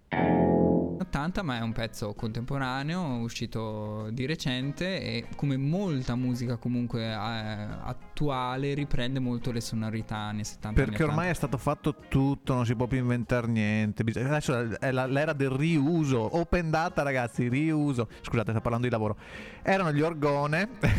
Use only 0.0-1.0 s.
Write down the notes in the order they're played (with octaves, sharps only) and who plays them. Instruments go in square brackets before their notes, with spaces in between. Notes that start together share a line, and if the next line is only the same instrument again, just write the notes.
[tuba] F1 [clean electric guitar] E2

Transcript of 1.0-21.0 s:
80, ma è un pezzo contemporaneo, uscito di recente e come molta musica comunque eh, attuale riprende molto le sonorità anni 70. Anni Perché ormai 80. è stato fatto tutto, non si può più inventare niente. Adesso è la- l'era del riuso. Open data, ragazzi, riuso. Scusate, sto parlando di lavoro. Erano gli orgone,